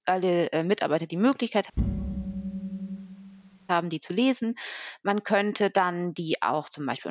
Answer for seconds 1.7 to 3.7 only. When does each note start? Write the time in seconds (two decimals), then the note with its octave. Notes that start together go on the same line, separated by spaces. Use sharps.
1.77 F#3 G3